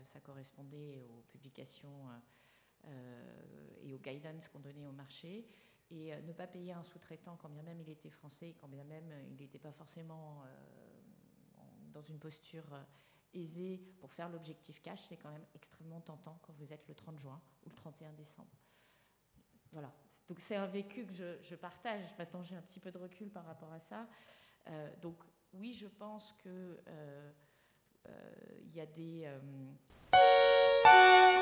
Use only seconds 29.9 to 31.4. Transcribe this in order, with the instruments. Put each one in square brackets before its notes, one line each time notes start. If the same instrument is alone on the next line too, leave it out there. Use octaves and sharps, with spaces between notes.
[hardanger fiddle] A#4 C#5 [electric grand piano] F#5
[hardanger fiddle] F#4 D6 [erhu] F#5 [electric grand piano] A5